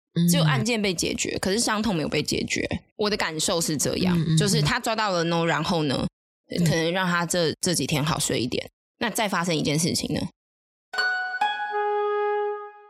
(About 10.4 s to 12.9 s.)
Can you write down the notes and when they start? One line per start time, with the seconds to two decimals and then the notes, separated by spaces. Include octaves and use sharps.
10.94 F#5 F#6
11.41 G#5
11.73 G#4